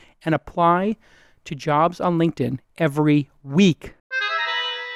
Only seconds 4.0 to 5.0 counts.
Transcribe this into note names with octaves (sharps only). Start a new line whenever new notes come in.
C5
G#4
E5
A#5
B4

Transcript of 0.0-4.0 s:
and apply to jobs on LinkedIn every week.